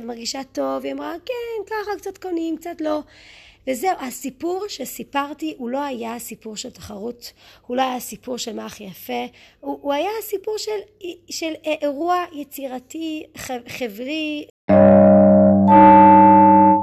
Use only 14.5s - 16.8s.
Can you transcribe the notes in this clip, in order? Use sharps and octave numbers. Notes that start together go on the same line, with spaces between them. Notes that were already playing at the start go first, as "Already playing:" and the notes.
G2 C#5 D#5
D#4 C#5 A5